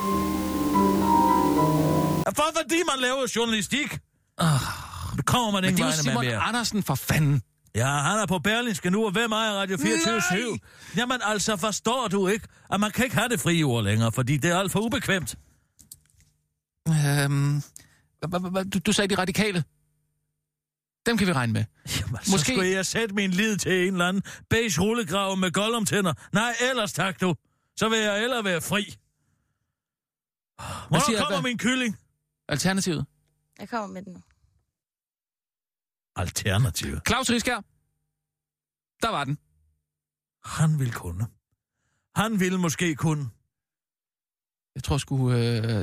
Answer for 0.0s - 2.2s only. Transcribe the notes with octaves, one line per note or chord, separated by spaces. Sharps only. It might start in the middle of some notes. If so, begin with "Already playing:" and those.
Already playing: G3 C6
D#2
C4
D3
G3 B5
D#2
A#5
C4
B5
D3
D#3 B5
F#1
F#1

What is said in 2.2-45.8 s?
For fordi man laver journalistik. Det kommer man ingen er vegne med Simon mere. Andersen for fanden. Ja, han er på Berlinske nu, og hvem ejer Radio 24 Nej! Jamen altså, forstår du ikke, at man kan ikke have det frie ord længere, fordi det er alt for ubekvemt. Øhm, du, du sagde de radikale. Dem kan vi regne med. Jamen, så Måske- skulle jeg sætte min lid til en eller anden beige rullegrav med gollumtænder. Nej, ellers tak du. Så vil jeg eller være fri. Hvornår siger- kommer hvad- min kylling? Alternativet. Jeg kommer med den nu. Alternativet. Claus Riskær. Der var den. Han vil kunne. Han vil måske kunne. Jeg tror sgu, øh,